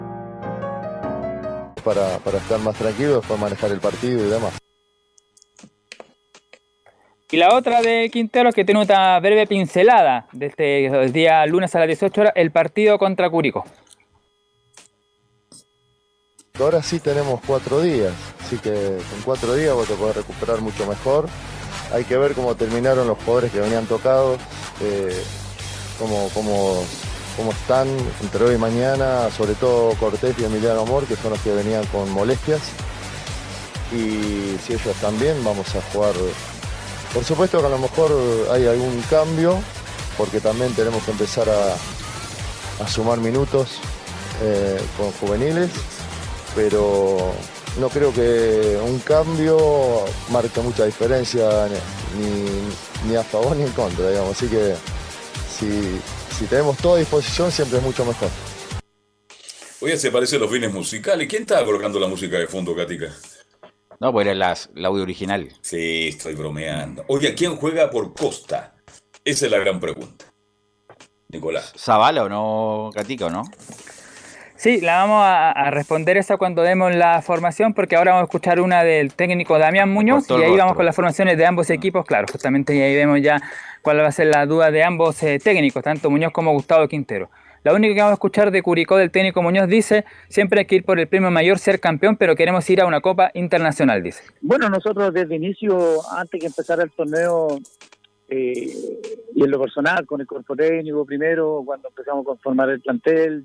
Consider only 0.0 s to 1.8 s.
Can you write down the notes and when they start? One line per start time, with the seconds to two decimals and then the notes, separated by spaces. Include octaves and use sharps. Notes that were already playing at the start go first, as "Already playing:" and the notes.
Already playing: C2 A#2 F3
0.42 C2 A#2 F3 C5
0.62 C#5
0.83 D#5
1.03 C#2 B2 F#3 A3 C#4 D#5
1.23 E5
1.43 D#5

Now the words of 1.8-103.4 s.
Para, estar más tranquilos, para manejar el partido y demás. Y la otra de Quintero que tiene una breve pincelada desde el día lunes a las 18 horas, el partido contra Curicó. Ahora sí tenemos cuatro días, así que en cuatro días vos te podés recuperar mucho mejor hay que ver cómo terminaron los jugadores que venían tocados, eh, cómo, cómo, están entre hoy y mañana, sobre todo Cortés y Emiliano Amor, que son los que venían con molestias. Y si ellos bien, vamos a jugar. Por supuesto que a lo mejor hay algún cambio, porque también tenemos que empezar a, a sumar minutos eh, con juveniles, pero no creo que un cambio marque mucha diferencia ni, a favor ni en contra, digamos. Así que si, si tenemos toda disposición siempre es mucho mejor. Oye, se parecen los fines musicales. ¿Quién estaba colocando la música de fondo, Katica? No, pues era la, audio original. Sí, estoy bromeando. Oye, ¿quién juega por Costa? Esa es la gran pregunta. Nicolás. ¿Zavala o no, Katica o no? Sí, la vamos a, responder esa cuando demos la formación, porque ahora vamos a escuchar una del técnico Damián Muñoz y ahí vamos con las formaciones de ambos equipos, claro, justamente y ahí vemos ya cuál va a ser la duda de ambos eh, técnicos, tanto Muñoz como Gustavo Quintero. La única que vamos a escuchar de Curicó del técnico Muñoz dice, siempre hay que ir por el premio mayor, ser campeón, pero queremos ir a una Copa Internacional, dice. Bueno, nosotros desde inicio, antes que empezara el torneo, eh, y en lo personal, con el cuerpo técnico primero, cuando empezamos a conformar el plantel,